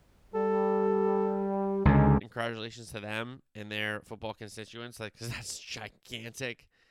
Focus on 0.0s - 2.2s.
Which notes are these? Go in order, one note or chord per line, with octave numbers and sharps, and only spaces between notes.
G3 A4
C#2 D3 D#4 G#4